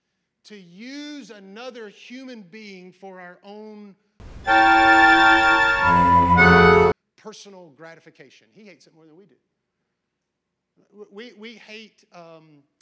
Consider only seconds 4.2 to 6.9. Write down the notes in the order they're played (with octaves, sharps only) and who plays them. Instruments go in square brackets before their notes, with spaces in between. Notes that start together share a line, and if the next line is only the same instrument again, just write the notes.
[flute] E4 [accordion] A#4 C#5 A5 [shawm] G5 [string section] A6
[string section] F2 [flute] B5
[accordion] C#3 F#3 A3 [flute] G#4 [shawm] F#5